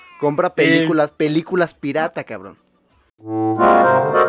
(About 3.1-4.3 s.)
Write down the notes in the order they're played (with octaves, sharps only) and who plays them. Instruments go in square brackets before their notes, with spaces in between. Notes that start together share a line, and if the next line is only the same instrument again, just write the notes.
[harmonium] A2
G3 G#3 A#3 C4 F4 F#4
G#2 C3 A#4 C5
D3
F#4 A4 A#4 C5 D5 D#5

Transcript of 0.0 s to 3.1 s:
Compra películas, películas pirata, cabrón.